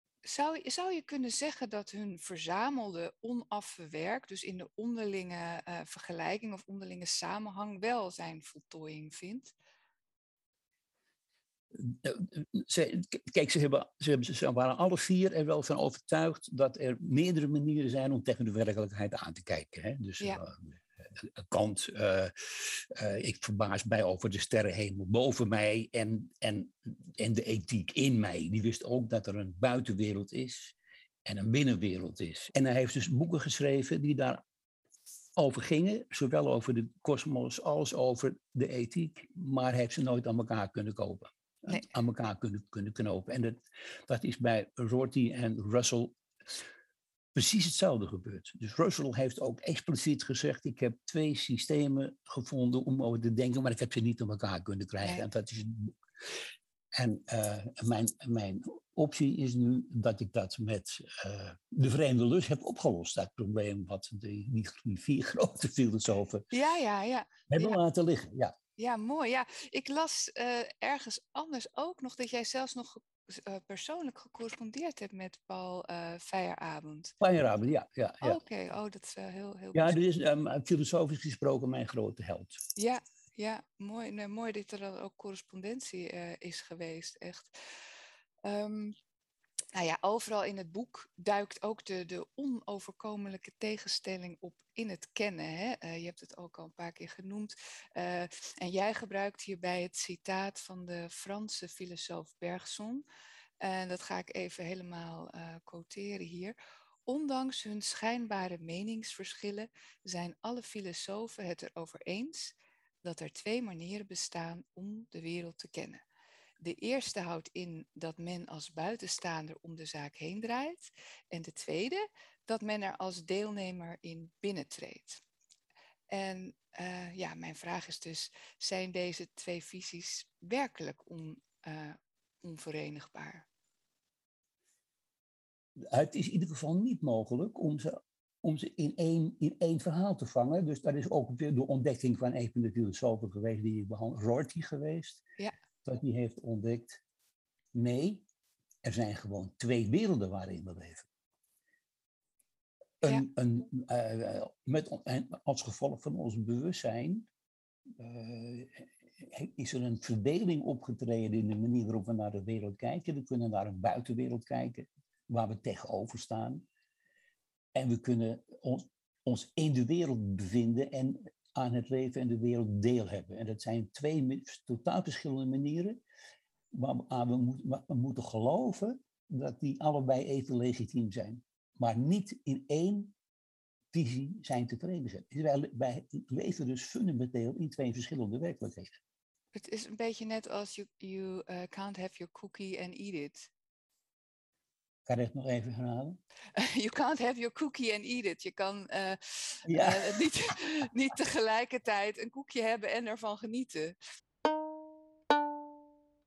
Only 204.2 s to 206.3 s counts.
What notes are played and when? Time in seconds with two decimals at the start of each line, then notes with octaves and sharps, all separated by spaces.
204.45 D#4
205.30 D4